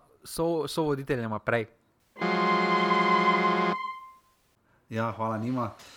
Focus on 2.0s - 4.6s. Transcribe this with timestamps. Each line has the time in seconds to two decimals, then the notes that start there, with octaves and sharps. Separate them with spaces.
2.21 F3 F#3 G#3 C6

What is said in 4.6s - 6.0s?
Ja, hvala njima.